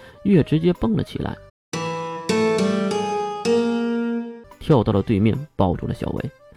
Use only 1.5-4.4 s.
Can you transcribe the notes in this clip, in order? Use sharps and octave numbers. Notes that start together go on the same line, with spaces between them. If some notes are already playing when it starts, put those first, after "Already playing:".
E3
A3
G3
G#4
A#3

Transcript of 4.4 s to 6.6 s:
跳到了对面，抱住了小薇。